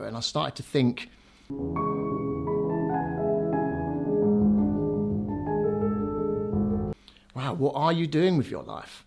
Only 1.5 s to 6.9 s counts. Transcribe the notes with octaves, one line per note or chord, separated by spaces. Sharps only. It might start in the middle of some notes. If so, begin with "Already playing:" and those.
Already playing: C#3
E2
G#3 C#6
E3
C#3
E2
G#3 B5
E3
A5
C#3
F#5
G#5
E2
G#3 E5
E3
C#3 G#5
E2
D4
G#3
G#2
G#1
D4
G#3
G#2
G#1
D4 A5
G#3 G#5
G#2 A4
G#1 A4
D4
G#3
G#2
G#1
A4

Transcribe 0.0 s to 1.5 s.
and I started to think,